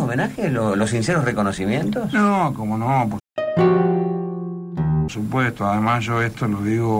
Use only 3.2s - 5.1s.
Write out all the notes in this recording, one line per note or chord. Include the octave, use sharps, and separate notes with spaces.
D#5
F3 F#4 G4
D#2